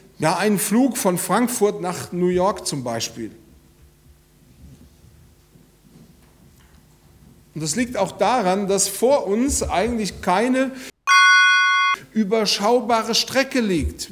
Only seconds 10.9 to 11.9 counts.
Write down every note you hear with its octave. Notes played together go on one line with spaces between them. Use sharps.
C#6 F#6 C7